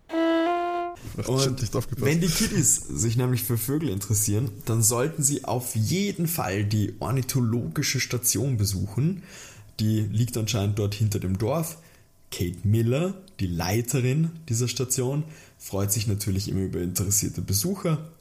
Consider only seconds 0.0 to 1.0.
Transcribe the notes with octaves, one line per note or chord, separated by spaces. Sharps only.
E4
F4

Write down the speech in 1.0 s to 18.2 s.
Und wenn die Kiddies sich nämlich für Vögel interessieren, dann sollten sie auf jeden Fall die ornithologische Station besuchen. Die liegt anscheinend dort hinter dem Dorf. Kate Miller, die Leiterin dieser Station, freut sich natürlich immer über interessierte Besucher.